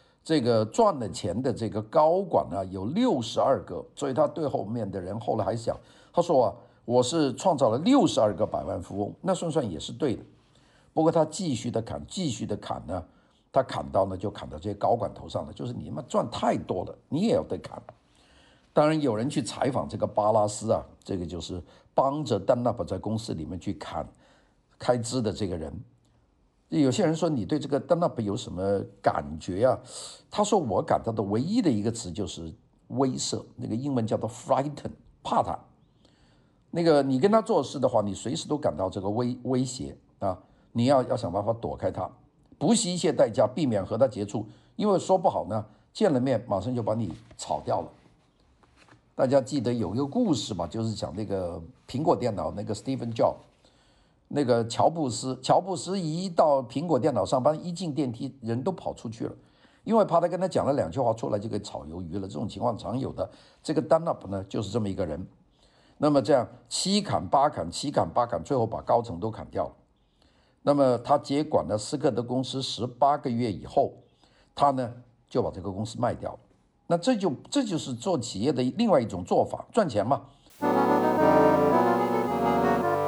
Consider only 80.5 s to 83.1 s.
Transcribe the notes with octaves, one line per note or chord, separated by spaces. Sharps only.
A2 F#3 B3 D4
C#4
D4
D#4
F2 D3 G3 D#4
A#2 F#3 B3 E4
F4
G#4
A4
E2 C#3 F#3 A#3 G#4
G#4
F#4
G2 D3 G3 F4